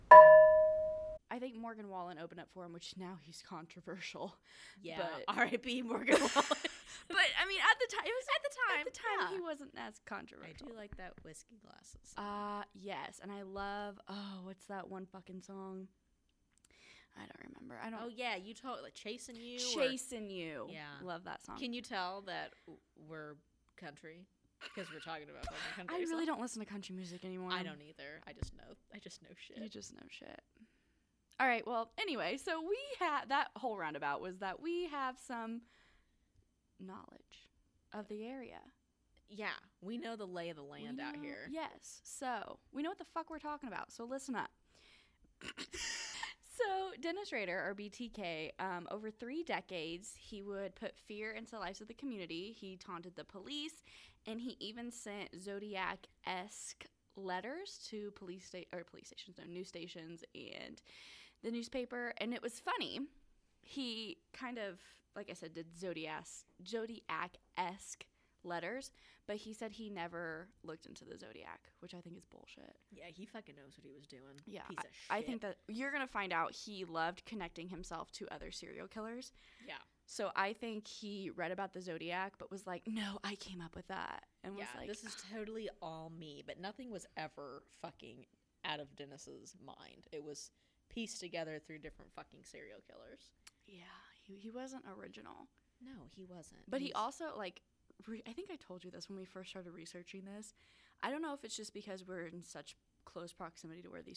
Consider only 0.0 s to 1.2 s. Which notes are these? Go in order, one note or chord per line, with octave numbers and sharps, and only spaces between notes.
D#5 B5